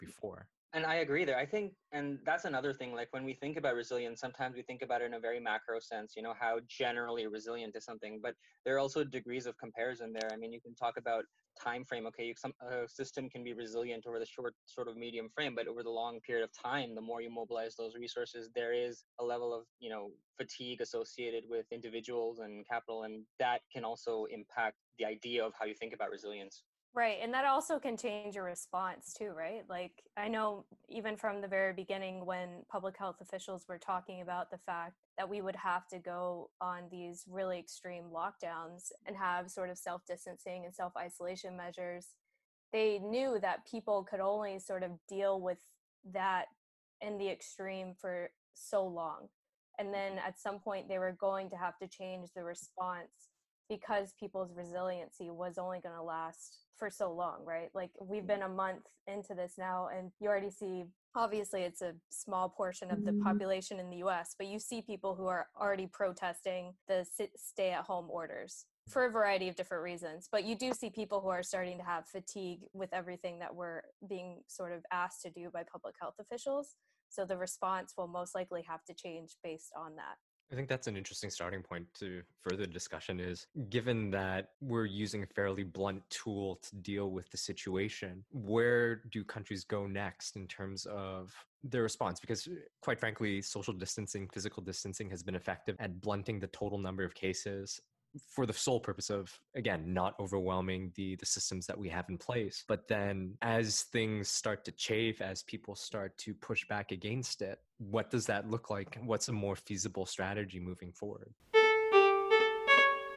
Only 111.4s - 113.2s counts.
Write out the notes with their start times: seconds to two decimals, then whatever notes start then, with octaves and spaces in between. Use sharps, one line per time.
111.54 A4
111.92 G4
112.31 A4
112.68 C#5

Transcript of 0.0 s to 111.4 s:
before. And I agree there. I think, and that's another thing. Like when we think about resilience, sometimes we think about it in a very macro sense, you know, how generally resilient is something, but there are also degrees of comparison there. I mean, you can talk about time frame okay some a system can be resilient over the short sort of medium frame but over the long period of time the more you mobilize those resources there is a level of you know fatigue associated with individuals and capital and that can also impact the idea of how you think about resilience Right. And that also can change your response too, right? Like, I know even from the very beginning when public health officials were talking about the fact that we would have to go on these really extreme lockdowns and have sort of self distancing and self isolation measures, they knew that people could only sort of deal with that in the extreme for so long. And then mm-hmm. at some point, they were going to have to change the response because people's resiliency was only going to last for so long, right? Like we've been a month into this now, and you already see obviously it's a small portion of the mm-hmm. population in the US, but you see people who are already protesting the stay at home orders. for a variety of different reasons. But you do see people who are starting to have fatigue with everything that we're being sort of asked to do by public health officials. So the response will most likely have to change based on that. I think that's an interesting starting point to further discussion is given that we're using a fairly blunt tool to deal with the situation, where do countries go next in terms of their response? Because uh, quite frankly, social distancing, physical distancing has been effective at blunting the total number of cases for the sole purpose of again not overwhelming the the systems that we have in place but then as things start to chafe as people start to push back against it what does that look like? What's a more feasible strategy moving forward?